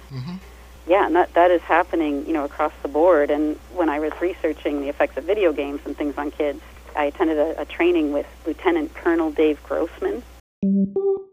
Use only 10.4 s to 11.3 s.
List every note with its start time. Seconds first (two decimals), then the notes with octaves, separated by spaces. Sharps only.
10.63 G3
10.96 G4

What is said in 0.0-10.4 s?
Mm-hmm yeah, and that, that is happening, you know, across the board. And when I was researching the effects of video games and things on kids, I attended a, a training with Lieutenant Colonel Dave Grossman.